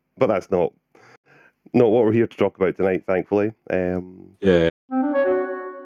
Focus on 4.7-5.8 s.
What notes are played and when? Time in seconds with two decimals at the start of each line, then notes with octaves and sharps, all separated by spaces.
4.91 C4
5.02 D4
5.14 C#5
5.25 F#4